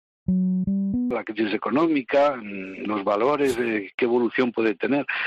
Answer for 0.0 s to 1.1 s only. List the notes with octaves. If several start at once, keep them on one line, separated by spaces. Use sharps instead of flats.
F#3
G3
B3